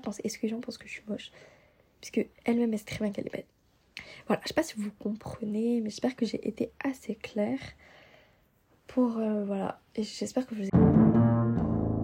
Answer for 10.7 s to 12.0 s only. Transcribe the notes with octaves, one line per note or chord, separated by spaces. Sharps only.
B1 F2 A2 D3
D#2 A2 E3
A#2
A1 E2